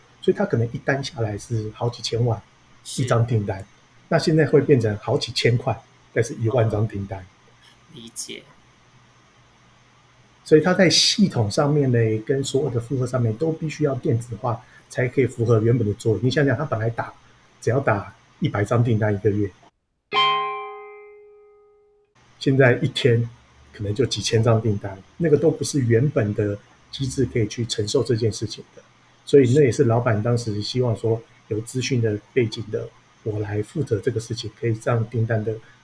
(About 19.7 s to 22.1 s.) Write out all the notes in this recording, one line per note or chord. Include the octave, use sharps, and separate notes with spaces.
G#4 G5 C6